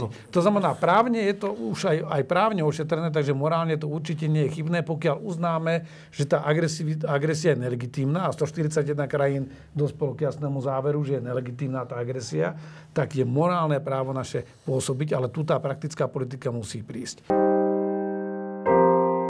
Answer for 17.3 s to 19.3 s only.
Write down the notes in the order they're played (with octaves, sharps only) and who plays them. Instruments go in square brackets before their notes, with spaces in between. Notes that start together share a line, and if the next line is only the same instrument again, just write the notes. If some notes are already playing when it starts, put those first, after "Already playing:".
Already playing: [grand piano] G3 D#4 C5 [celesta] G4 G5
[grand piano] F3 C4 G4 C5 [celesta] A#4 A#5